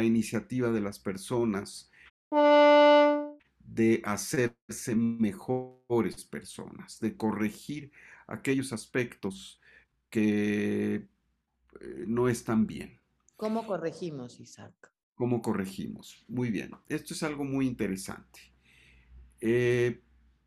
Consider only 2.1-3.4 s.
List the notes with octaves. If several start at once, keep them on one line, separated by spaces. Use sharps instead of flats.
D4